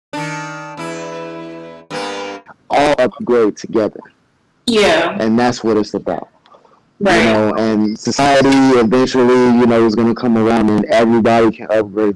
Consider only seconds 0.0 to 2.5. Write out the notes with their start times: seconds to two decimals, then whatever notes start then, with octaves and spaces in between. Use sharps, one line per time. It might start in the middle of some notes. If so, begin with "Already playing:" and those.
0.13 D#3 D4
0.77 E2 E4
1.91 G2 A#3 B3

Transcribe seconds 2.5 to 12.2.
all upgrade together. Yeah. And that's what it's about. Right. You know, and society eventually, you know, is gonna come around and everybody can upgrade